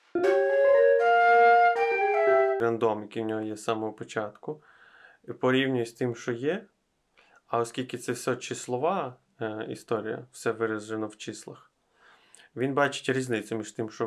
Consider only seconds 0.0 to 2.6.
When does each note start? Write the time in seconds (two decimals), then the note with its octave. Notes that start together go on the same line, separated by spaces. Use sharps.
0.15 F4
0.24 G4 C#5
0.50 G#4
0.65 C5
0.75 A#4
1.00 F5
1.76 A#4 G5
1.92 G4
2.01 G#4
2.14 E5
2.27 G4